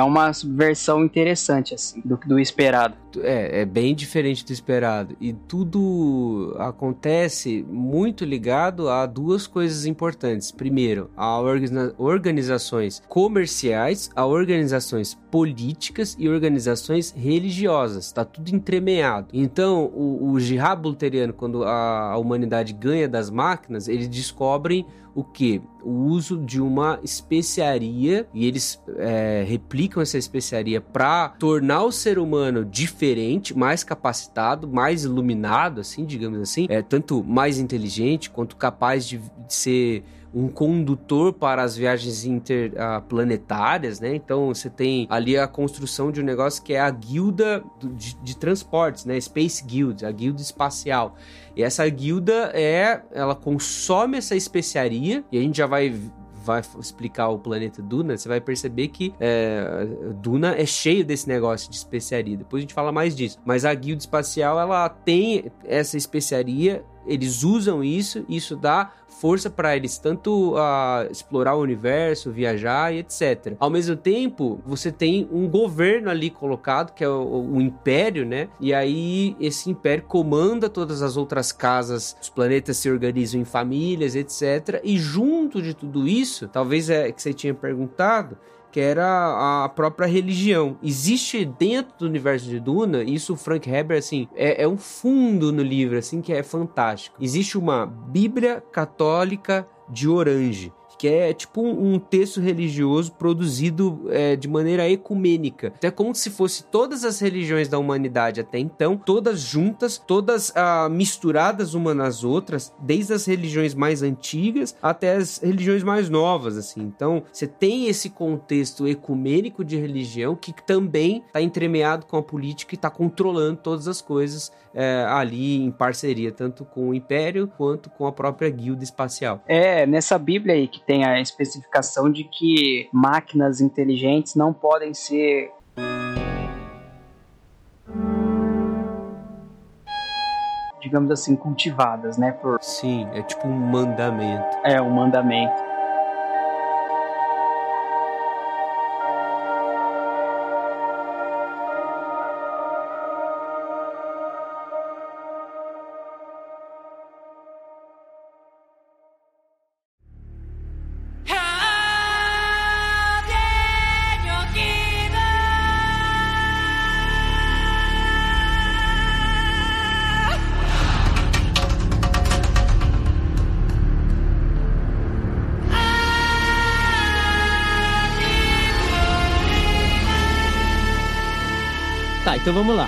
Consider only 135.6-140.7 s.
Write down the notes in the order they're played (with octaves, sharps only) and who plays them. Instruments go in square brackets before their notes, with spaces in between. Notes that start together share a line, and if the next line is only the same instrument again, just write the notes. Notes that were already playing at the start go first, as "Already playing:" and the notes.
[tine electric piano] B2 [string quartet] D4 D#6 G#6
[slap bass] F1 [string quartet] F#4 G4
[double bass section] D#2 G3 A3
[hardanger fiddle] G#5